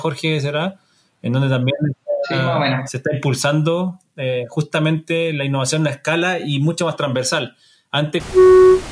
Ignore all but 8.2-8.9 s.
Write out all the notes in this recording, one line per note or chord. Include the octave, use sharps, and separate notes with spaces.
F#4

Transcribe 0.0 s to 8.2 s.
Jorge, será, en donde también se está impulsando eh, justamente la innovación a escala y mucho más transversal. Antes